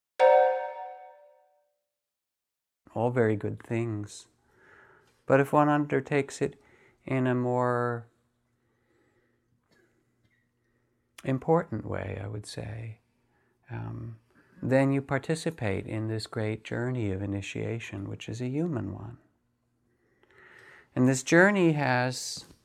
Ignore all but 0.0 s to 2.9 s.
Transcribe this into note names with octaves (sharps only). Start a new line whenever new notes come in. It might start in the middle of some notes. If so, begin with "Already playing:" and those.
C5 D5 F#5 A#5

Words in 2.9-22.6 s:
All very good things. But if one undertakes it in a more important way, I would say, um, then you participate in this great journey of initiation, which is a human one. And this journey has,